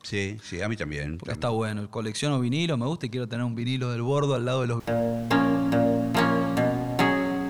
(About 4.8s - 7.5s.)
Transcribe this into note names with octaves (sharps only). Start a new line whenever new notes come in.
A#2
F3 A#3 C#4
A#2
F3 A#3 C#4
B2
F#3 C#4 G#4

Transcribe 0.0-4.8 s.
Sí, sí, a mí también. Porque está bueno. Colecciono vinilo, me gusta y quiero tener un vinilo del bordo al lado de los